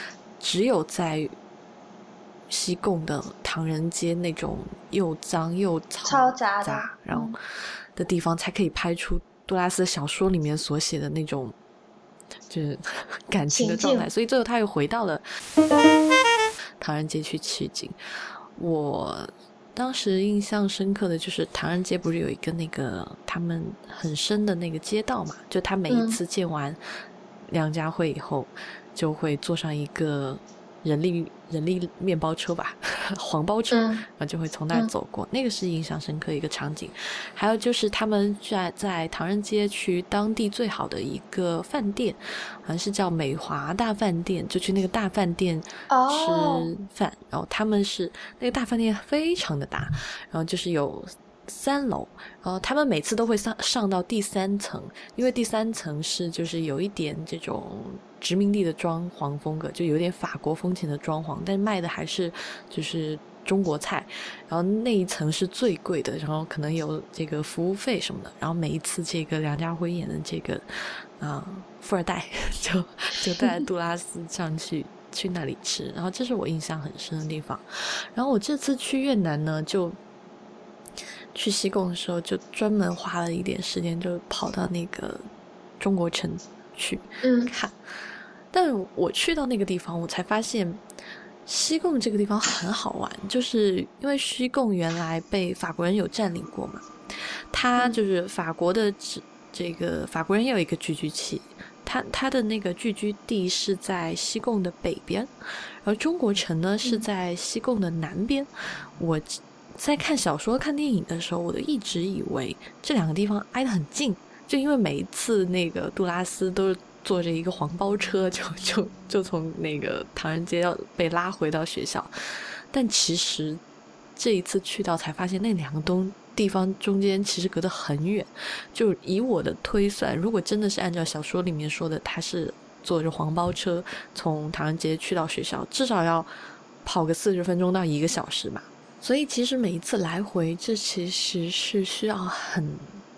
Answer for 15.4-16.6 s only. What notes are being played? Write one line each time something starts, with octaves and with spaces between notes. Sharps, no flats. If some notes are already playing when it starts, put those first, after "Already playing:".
D#4
D4
A#4
D#4
C5
A#4
A4